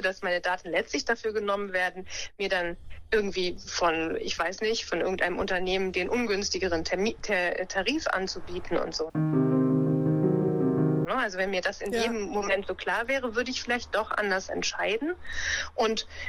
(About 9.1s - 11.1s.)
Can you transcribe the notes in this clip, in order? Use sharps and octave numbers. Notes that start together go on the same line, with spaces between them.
D#3
C3
C4
D#3
D#3
D#3
F#3
F#3
C3
D#3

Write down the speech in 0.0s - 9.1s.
dass meine Daten letztlich dafür genommen werden, mir dann irgendwie von, ich weiß nicht, von irgendeinem Unternehmen den ungünstigeren Termi Tarif anzubieten und so.